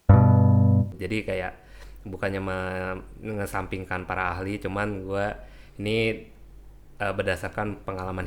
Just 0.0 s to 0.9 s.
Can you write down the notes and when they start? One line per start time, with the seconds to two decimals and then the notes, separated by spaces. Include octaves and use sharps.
0.09 G2 B2